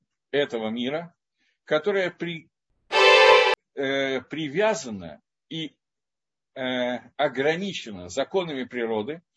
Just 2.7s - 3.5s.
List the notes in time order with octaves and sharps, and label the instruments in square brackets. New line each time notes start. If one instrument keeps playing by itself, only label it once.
[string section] G4 A4 B4 C5 D5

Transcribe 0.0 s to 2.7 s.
этого мира, которое при,